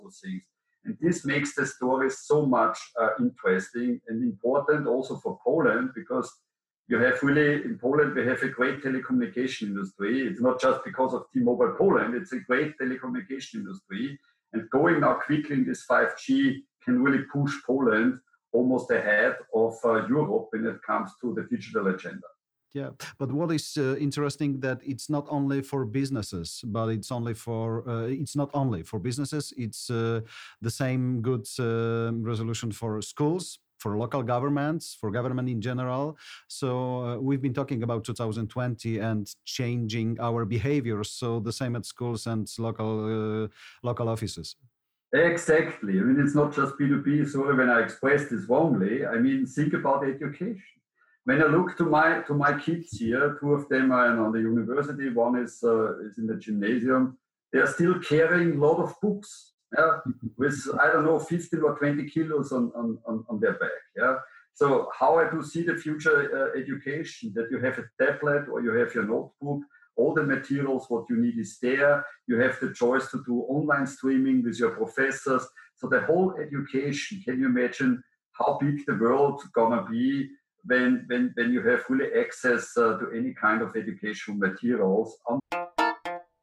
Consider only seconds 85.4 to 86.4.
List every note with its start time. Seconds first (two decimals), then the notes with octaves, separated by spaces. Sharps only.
85.52 F3
85.78 A#3 E4 A4
86.05 F3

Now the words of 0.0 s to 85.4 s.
those things. And this makes the story so much uh, interesting and important also for Poland because you have really in Poland we have a great telecommunication industry. It's not just because of T-Mobile Poland; it's a great telecommunication industry. And going now quickly in this 5G can really push Poland almost ahead of uh, Europe when it comes to the digital agenda. Yeah, but what is uh, interesting that it's not only for businesses, but it's only for uh, it's not only for businesses. It's uh, the same good uh, resolution for schools for local governments, for government in general. So uh, we've been talking about 2020 and changing our behaviors. So the same at schools and local uh, local offices. Exactly. I mean, it's not just B2B. Sorry when I expressed this wrongly. I mean, think about education. When I look to my to my kids here, two of them are on the university. One is uh, is in the gymnasium. They are still carrying a lot of books yeah, with I don't know 15 or 20 kilos on on, on, their back. Yeah. So how I do see the future uh, education that you have a tablet or you have your notebook all the materials, what you need is there. You have the choice to do online streaming with your professors. So the whole education, can you imagine how big the world gonna be when, when, when you have really access uh, to any kind of educational materials on